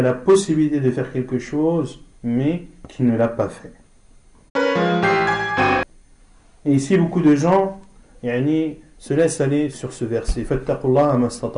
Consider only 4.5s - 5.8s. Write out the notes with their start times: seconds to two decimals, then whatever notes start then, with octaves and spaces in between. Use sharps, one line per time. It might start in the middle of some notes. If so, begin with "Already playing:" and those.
4.55 C#4 A#4 B4
4.75 F3 G#3
5.02 A1 G4 G6 C7
5.27 G#5 D6 G#6
5.57 G1 G2 C4 F#4 G5 D#7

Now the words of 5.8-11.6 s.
Et ici, beaucoup de gens yani, se laissent aller sur ce verset.